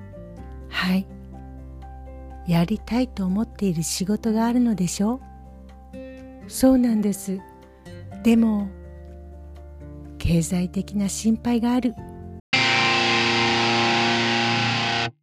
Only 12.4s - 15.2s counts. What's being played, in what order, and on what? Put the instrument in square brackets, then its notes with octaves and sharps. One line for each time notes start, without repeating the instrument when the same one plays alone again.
[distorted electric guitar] A#2 C4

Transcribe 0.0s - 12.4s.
はい。やりたいと思っている仕事があるのでしょう？そうなんです。でも経済的な心配がある。